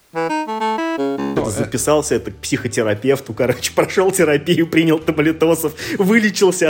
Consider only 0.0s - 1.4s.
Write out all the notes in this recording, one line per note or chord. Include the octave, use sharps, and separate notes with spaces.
E3
D#4
A3
A3
E4
C#3
C#2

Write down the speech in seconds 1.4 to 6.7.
ну, это э. записался это к психотерапевту, короче, прошел терапию, принял таблетосов, вылечился